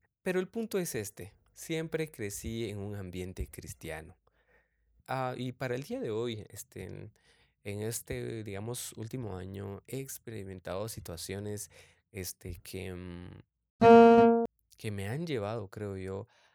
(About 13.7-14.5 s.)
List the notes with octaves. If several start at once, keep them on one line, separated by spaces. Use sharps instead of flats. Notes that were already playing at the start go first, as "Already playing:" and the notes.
A#3